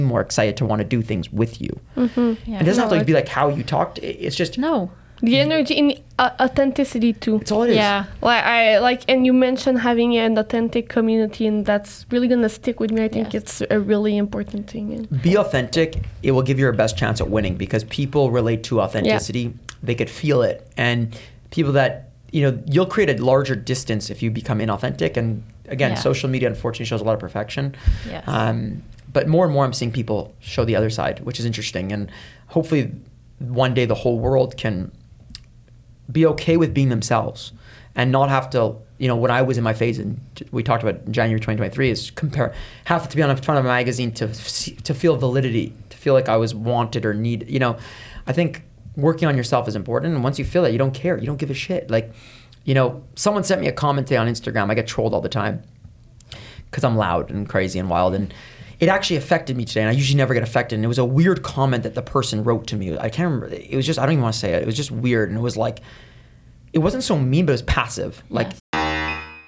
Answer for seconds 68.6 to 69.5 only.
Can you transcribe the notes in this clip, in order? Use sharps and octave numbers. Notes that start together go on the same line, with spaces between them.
D#2
D#7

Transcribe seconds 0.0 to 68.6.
more excited to want to do things with you. Yeah. It doesn't have to be like how you talked. It's just no. The energy in uh, authenticity too. it's all it is. Yeah. Like I like, and you mentioned having an authentic community, and that's really gonna stick with me. I think Yes. it's a really important thing. Be authentic. It will give you your best chance at winning because people relate to authenticity. They could feel it, and people that you know, you'll create a larger distance if you become inauthentic. And again, Yeah. social media unfortunately shows a lot of perfection. Yes. Um, but more and more, I'm seeing people show the other side, which is interesting, and hopefully, one day the whole world can be okay with being themselves and not have to you know when i was in my phase and we talked about january 2023 is compare have to be on the front of a magazine to to feel validity to feel like i was wanted or needed. you know i think working on yourself is important and once you feel that you don't care you don't give a shit like you know someone sent me a comment today on instagram i get trolled all the time because I'm loud and crazy and wild. And it actually affected me today. And I usually never get affected. And it was a weird comment that the person wrote to me. I can't remember. It was just, I don't even want to say it. It was just weird. And it was like, it wasn't so mean, but it was passive, like Yes.